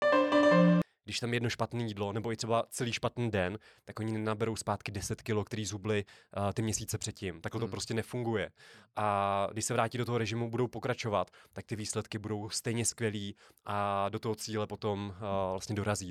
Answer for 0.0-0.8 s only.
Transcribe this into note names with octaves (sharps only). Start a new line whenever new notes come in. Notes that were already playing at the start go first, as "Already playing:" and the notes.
D5
D4 C5
D4 D5
D5
F3 C5